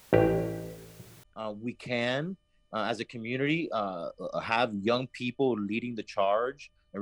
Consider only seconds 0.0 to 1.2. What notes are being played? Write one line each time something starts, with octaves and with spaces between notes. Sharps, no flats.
A1 G4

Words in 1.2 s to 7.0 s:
uh, we can, uh, as a community, uh, uh, have young people leading the charge and